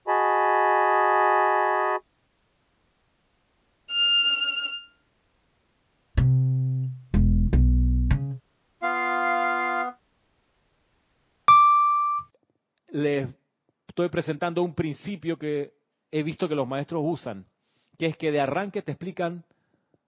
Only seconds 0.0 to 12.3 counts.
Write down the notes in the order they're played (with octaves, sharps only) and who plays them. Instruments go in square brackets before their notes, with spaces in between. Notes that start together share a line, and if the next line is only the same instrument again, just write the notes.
[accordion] F#4 G#4 D#5 G#5 A5 B5
[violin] F6
[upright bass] C3
E1
B1
C#3
[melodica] B3 [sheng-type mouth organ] F4 F5
[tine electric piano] D6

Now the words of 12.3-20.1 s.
les estoy presentando un principio que he visto que los maestros usan, que es que de arranque te explican